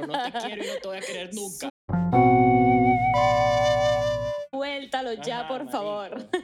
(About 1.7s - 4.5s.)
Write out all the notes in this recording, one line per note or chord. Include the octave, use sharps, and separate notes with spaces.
F#1 F3
A1 B2 B3 C4 F#4 F#5
D5 B5 C6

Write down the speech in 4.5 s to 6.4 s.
Suéltalo ya, Ajá, por marico, favor.